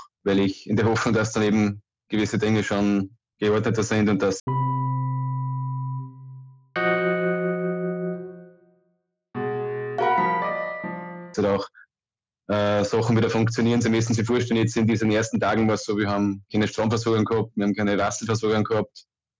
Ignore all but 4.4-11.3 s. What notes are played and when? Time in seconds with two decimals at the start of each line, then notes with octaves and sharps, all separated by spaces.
4.47 C3 B5
6.76 F3 F#4 D#5 F#6 G6 C#7
9.35 B2 G#3
9.98 F#4 A#4 F5 F#5 B5
10.18 F3 B6
10.42 D5 D#5
10.84 F3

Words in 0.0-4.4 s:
weil ich in der Hoffnung, dass dann eben gewisse Dinge schon geordneter sind und dass